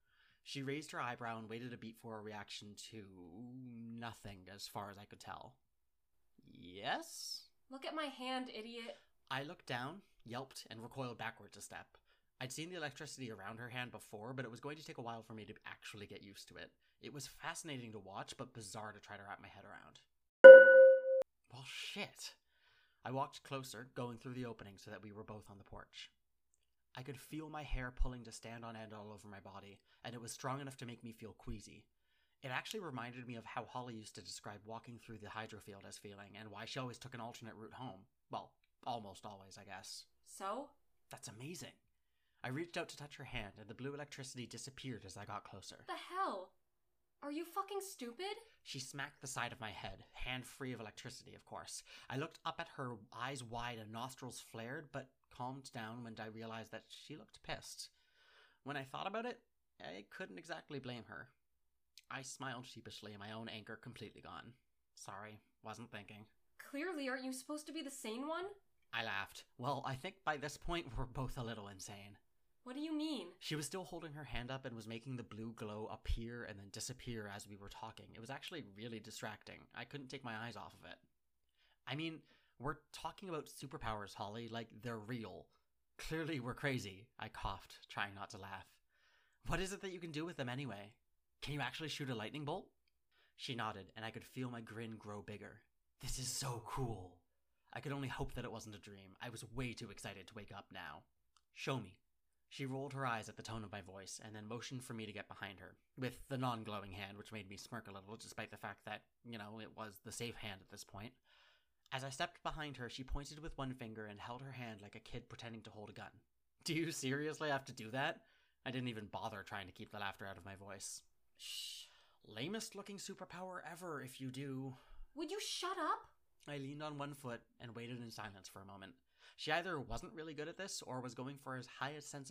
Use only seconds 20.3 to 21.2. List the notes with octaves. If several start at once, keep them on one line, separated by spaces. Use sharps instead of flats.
C5